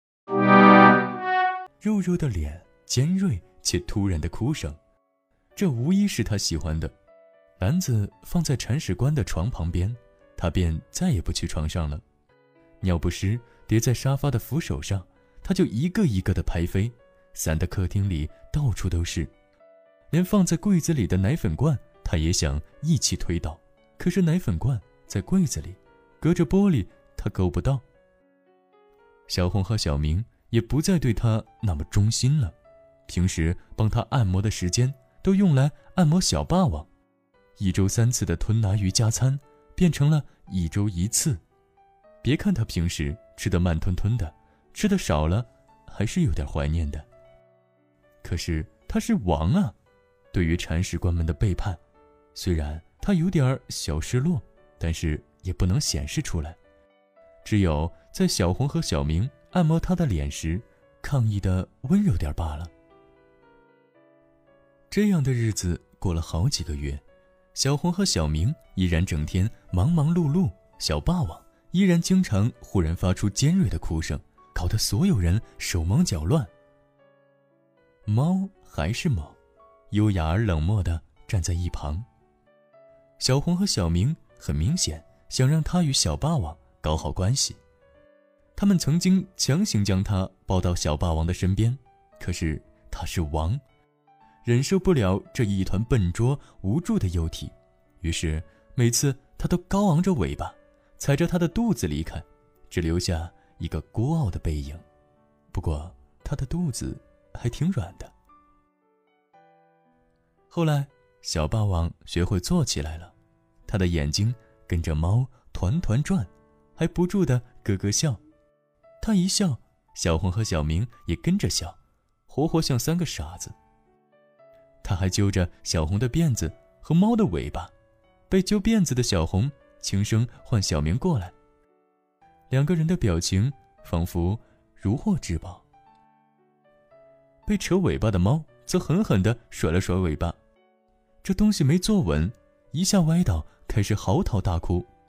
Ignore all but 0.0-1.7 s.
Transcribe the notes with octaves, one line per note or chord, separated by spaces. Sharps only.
B2 G3 B3 D#4 G4
F#4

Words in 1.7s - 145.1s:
肉肉的脸，尖锐且突然的哭声，这无疑是他喜欢的。篮子放在铲屎官的床旁边，他便再也不去床上了。尿不湿叠在沙发的扶手上，他就一个一个的拍飞，散的客厅里到处都是。连放在柜子里的奶粉罐，他也想一起推倒。可是奶粉罐在柜子里，隔着玻璃，他够不到。小红和小明也不再对他那么忠心了，平时帮他按摩的时间都用来按摩小霸王，一周三次的吞拿鱼加餐变成了一周一次。别看他平时吃的慢吞吞的，吃的少了，还是有点怀念的。可是他是王啊，对于铲屎官们的背叛，虽然。他有点小失落，但是也不能显示出来，只有在小红和小明按摩他的脸时，抗议的温柔点罢了。这样的日子过了好几个月，小红和小明依然整天忙忙碌碌，小霸王依然经常忽然发出尖锐的哭声，搞得所有人手忙脚乱。猫还是猫，优雅而冷漠的站在一旁。小红和小明很明显想让他与小霸王搞好关系，他们曾经强行将他抱到小霸王的身边，可是他是王，忍受不了这一团笨拙无助的幼体，于是每次他都高昂着尾巴，踩着他的肚子离开，只留下一个孤傲的背影。不过他的肚子还挺软的。后来。小霸王学会坐起来了，他的眼睛跟着猫团团转，还不住的咯咯笑。他一笑，小红和小明也跟着笑，活活像三个傻子。他还揪着小红的辫子和猫的尾巴，被揪辫子的小红轻声唤小明过来。两个人的表情仿佛如获至宝。被扯尾巴的猫则狠狠地甩了甩尾巴。这东西没坐稳，一下歪倒，开始嚎啕大哭。